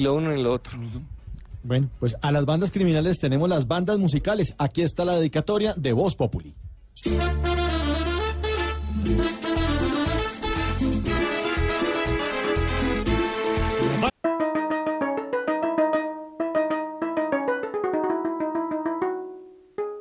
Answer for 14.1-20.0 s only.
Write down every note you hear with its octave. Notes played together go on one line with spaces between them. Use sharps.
E4 E5
D#4 D#5
D#4 D#5
D#4 D#5
D#4 D#5
C#4 C#5
A4
B4
D#4 D#5
E4 E5
D#4 D#5
D#4 D#5
E4 E5
D#4 D#5
D#4 D#5
E4 E5
D#4 D#5
C#4 C#5
B4
A4
G#4
F#4
D#4
F#4
E4
E4
D#4
E4
D#4
E4
F#4
G#4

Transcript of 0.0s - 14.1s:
lo uno ni lo otro. Bueno, pues a las bandas criminales tenemos las bandas musicales. Aquí está la dedicatoria de Voz Populi. La